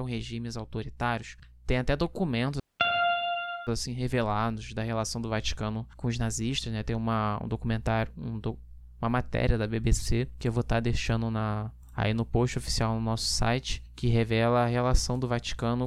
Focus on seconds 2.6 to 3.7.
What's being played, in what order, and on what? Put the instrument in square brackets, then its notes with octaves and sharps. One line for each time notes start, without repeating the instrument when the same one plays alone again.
[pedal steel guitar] F5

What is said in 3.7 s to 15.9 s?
assim revelados da relação do Vaticano com os nazistas, né? Tem uma, um documentário, um do, uma matéria da BBC que eu vou estar tá deixando na, aí no post oficial no nosso site que revela a relação do Vaticano